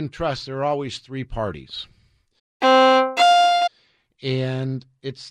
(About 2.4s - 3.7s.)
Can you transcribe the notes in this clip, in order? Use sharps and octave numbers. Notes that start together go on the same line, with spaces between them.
C4
F5